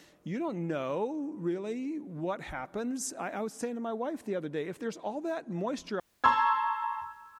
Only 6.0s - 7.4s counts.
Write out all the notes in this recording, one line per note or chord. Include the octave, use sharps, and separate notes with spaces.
A5 A#5 C6 C#6 E6 G#6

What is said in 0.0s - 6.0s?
you don't know really what happens. I, I was saying to my wife the other day if there's all that moisture